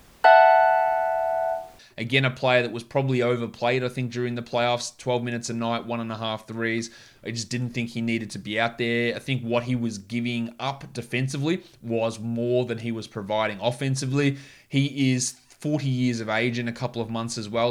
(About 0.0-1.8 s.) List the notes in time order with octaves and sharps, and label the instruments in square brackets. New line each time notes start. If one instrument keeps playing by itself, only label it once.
[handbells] E5 F#5 A5 F#6